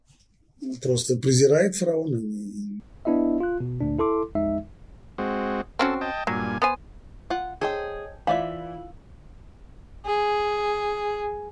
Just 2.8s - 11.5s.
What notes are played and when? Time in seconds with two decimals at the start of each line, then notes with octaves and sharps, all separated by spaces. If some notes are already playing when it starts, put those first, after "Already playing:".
3.05 B3 D4 E4 D#5 E5
3.40 F4 F#6
3.60 B2
3.81 D2 A#2 D4
3.99 E4 A4 C6 D6
4.35 A1 F2 G#3 D#4 E5
5.18 G#3 C4 F#4
5.79 C4 C#4 F#4 A4
6.01 D#5 G5 A5
6.27 G2 A#2 F#3 G#5
6.62 B3 C5 G#5
7.30 F4 F#5
7.61 G#4 A4 C5 C#5 D#5 G5 G#6
8.27 E3 E4 F4 C5 D5 E5 F5 F#7
10.06 G#4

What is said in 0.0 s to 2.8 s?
просто презирает фараона, не,